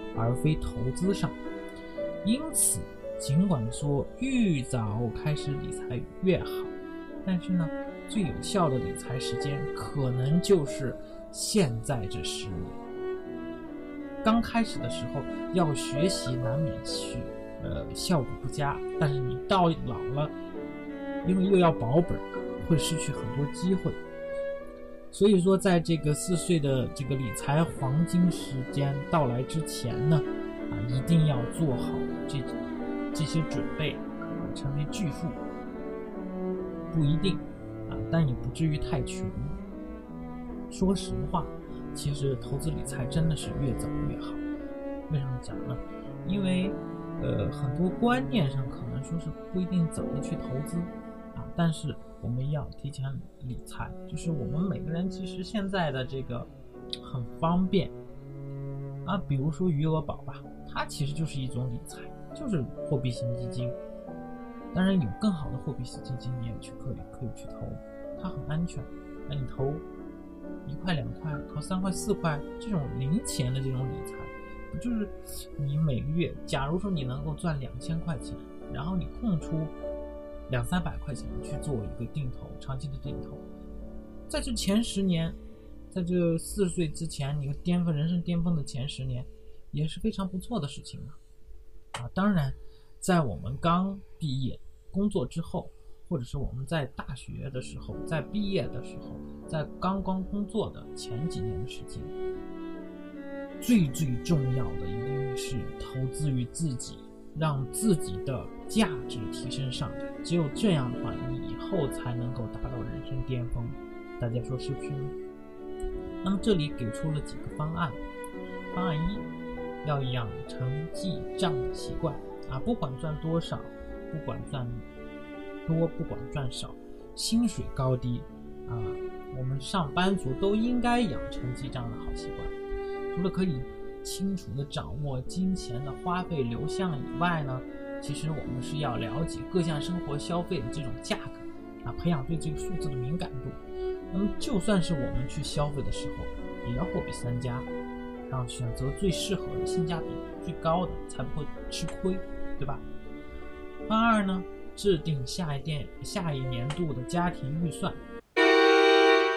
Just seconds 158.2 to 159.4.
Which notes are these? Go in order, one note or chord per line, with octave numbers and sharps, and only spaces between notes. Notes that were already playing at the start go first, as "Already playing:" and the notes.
E4 F#4 G4 A#4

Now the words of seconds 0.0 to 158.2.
而非投资上。因此，尽管说越早开始理财越好，但是呢，最有效的理财时间可能就是现在这十年。刚开始的时候要学习，难免去呃效果不佳，但是你到老了，因为又要保本，会失去很多机会。所以说，在这个四岁的这个理财黄金时间到来之前呢，啊，一定要做好这这些准备，成为巨富不一定，但也不至于太穷。说实话，其实投资理财真的是越早越好。为什么讲呢？因为呃，很多观念上可能说是不一定怎么去投资啊，但是。我们要提前理财，就是我们每个人其实现在的这个很方便啊，比如说余额宝吧，它其实就是一种理财，就是货币型基金。当然有更好的货币型基金，你也去可以可以去投，它很安全。那你投一块两块，投三块四块，这种零钱的这种理财，不就是你每个月，假如说你能够赚两千块钱，然后你空出。两三百块钱去做一个定投，长期的定投，在这前十年，在这四十岁之前，你巅峰人生巅峰的前十年，也是非常不错的事情啊！啊，当然，在我们刚毕业工作之后，或者是我们在大学的时候，在毕业的时候，在刚刚工作的前几年的时间，最最重要的一定是投资于自己。让自己的价值提升上来，只有这样的话，你以后才能够达到人生巅峰。大家说是不是呢？那么这里给出了几个方案。方案一，要养成记账的习惯啊，不管赚多少，不管赚多，不管赚少，薪水高低啊，我们上班族都应该养成记账的好习惯。除了可以。清楚的掌握金钱的花费流向以外呢，其实我们是要了解各项生活消费的这种价格啊，培养对这个数字的敏感度。那么就算是我们去消费的时候，也要货比三家，然后选择最适合的、性价比最高的，才不会吃亏，对吧？方二呢，制定下一年下一年度的家庭预算。